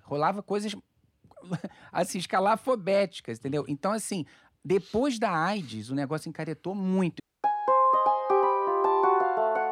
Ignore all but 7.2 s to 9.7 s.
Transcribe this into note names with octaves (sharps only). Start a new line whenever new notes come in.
G#5
C5
D#5
G#5
G4
B5
F4
A5
F#4
F5
A3
F#5